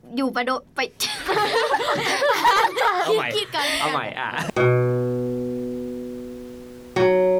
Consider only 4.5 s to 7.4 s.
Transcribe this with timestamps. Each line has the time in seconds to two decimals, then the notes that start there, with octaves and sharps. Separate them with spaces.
4.56 B2
6.96 F#3